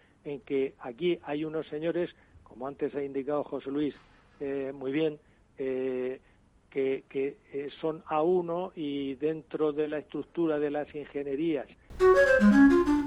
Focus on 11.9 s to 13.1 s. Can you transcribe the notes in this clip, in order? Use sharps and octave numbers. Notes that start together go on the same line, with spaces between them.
F#4
C#5
C5
G#3
C#4
F4
D4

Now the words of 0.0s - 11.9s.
en que aquí hay unos señores, como antes ha indicado José Luis eh, muy bien, eh, que, eh, son A1 y dentro de la estructura de las ingenierías